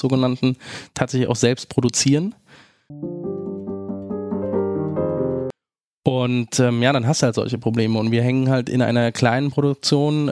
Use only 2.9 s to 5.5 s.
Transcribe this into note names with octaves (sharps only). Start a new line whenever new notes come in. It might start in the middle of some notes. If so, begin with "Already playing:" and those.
Already playing: D3
F3
G2 G4
G2
G2 G4
G2
G2 G#4
G2
C5
G2 G4 A#4
D#3
F2 G#4 C5
C3